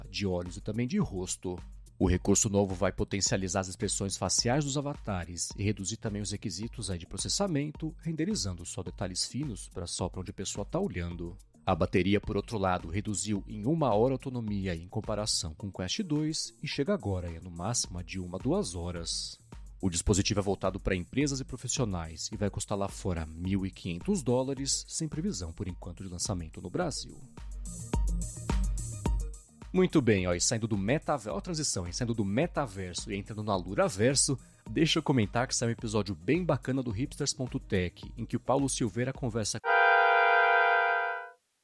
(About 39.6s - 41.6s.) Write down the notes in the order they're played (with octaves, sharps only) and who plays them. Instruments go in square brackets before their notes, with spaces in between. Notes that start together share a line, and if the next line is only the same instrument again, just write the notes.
[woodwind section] G#4 A#4 B4 F5 G5